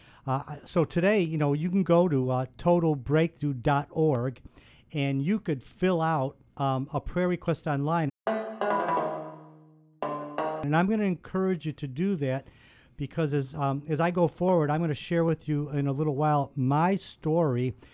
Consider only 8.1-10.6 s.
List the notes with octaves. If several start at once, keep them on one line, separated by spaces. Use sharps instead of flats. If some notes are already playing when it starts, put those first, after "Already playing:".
A3
G#3
E3
F3
E3
D#3
D3
D#3